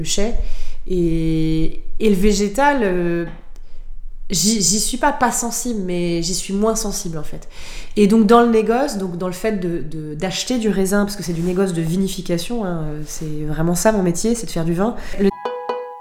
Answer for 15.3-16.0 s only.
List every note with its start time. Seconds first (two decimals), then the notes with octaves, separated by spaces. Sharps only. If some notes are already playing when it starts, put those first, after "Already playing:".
Already playing: G#5 B5
15.45 B4
15.69 B4